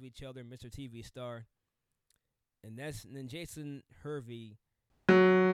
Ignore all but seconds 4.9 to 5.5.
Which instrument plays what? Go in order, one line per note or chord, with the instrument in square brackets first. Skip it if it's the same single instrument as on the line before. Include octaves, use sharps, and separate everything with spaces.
[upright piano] F#3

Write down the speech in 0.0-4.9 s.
each other, Mr. TV star? And that's and then Jason Hervey